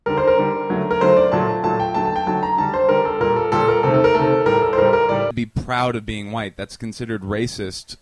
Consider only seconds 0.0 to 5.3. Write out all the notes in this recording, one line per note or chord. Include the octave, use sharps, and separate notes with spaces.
D3 G3 A#4
C5
A#4
D3 G3
D3 F#3 A3
A#4
D3 F#3 A3 C5
D5
A#2 F#3 A3 A5
A#2 F#3 A3 A5
G5
D3 F#3 A3 A5
A5
G5
D3 F#3 A3 A5
A#5
D3 G3 A5
C5
D3 G3 A#4
A4
A#2 G3 A#4
A4
A#2 G3 A4
A#4
C3 D#3 A3 A4
A4
A#4
C3 D#3 A3 A4
A2 G3 A#4
A4
C5
A2 G3 A#4
A#4
A2 G3 D5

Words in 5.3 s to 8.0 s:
be proud of being white. That's considered racist,